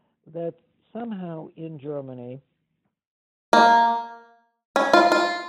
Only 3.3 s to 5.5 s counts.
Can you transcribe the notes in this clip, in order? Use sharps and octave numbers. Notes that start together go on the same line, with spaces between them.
A#3
C#4
F4
F4